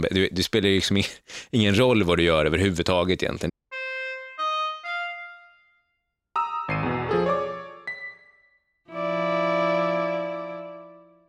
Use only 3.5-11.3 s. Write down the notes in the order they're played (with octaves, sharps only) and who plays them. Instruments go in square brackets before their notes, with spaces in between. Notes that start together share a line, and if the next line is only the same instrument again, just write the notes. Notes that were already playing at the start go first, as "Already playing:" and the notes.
[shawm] C5
D#5
F5
[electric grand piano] A#5 D#6 E6
G#1 C7 D#7
E2 B2
F3 G#4 A4
C#5 D5 D6
B6
[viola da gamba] F3 E4 D5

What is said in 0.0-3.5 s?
Du, du spelar liksom ingen roll vad du gör överhuvudtaget egentligen.